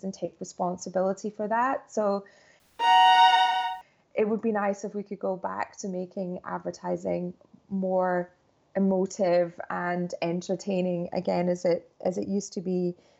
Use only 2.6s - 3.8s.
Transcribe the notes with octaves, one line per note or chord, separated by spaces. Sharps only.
F#5 A#5